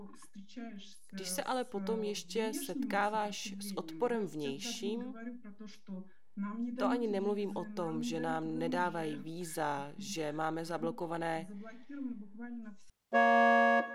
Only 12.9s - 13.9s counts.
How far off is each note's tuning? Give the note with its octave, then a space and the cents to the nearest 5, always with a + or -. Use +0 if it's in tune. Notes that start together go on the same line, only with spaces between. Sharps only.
A#3 +0 C#5 +0